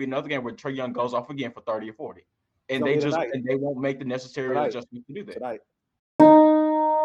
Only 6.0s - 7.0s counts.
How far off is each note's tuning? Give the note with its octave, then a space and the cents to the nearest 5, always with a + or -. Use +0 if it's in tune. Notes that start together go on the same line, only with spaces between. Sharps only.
D#4 -10